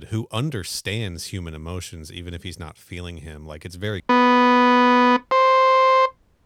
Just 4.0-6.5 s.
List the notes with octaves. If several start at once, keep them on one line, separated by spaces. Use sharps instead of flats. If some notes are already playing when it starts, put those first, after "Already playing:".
B3
C5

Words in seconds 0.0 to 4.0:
who understands human emotions, even if he's not feeling him. Like it's very